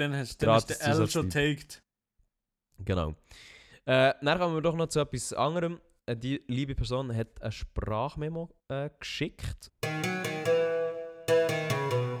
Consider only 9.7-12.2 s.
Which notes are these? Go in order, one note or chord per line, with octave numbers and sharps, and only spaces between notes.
D#3
F#3
D#3
E3
E3
D#3
C#3
B2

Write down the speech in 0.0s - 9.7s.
Dann hast, dann gratis der L schon taked. genau. Äh, dann kommen wir doch noch zu etwas anderem. Äh, Die liebe Person hat eine Sprachmemo äh, geschickt.